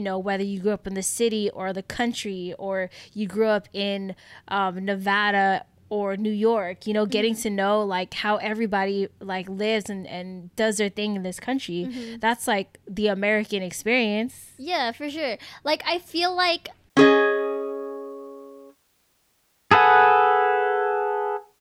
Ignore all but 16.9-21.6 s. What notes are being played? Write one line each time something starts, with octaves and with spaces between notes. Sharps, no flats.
C#4 G#4 D#5
G#4 A4 B4 F#5 G#5